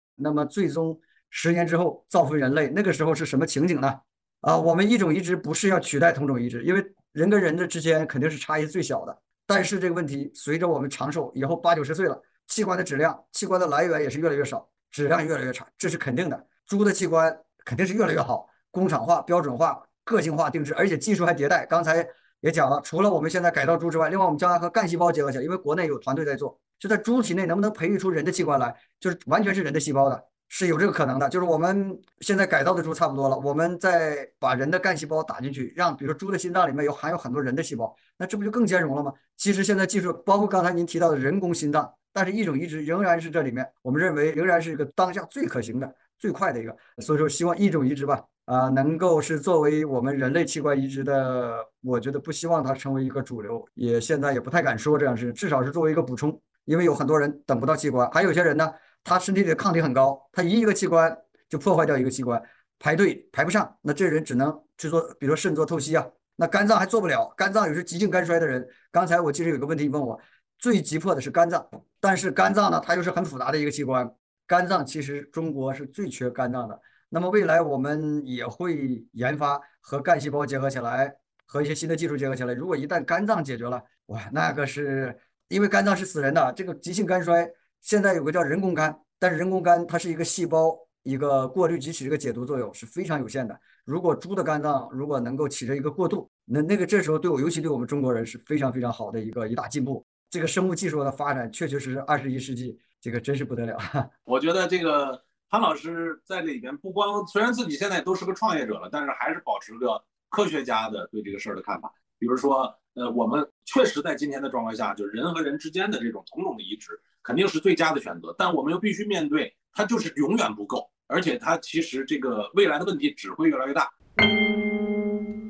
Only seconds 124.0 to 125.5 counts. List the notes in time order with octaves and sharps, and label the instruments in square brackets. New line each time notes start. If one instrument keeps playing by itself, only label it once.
[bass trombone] G#3 [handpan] A3 G4 [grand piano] C7 G7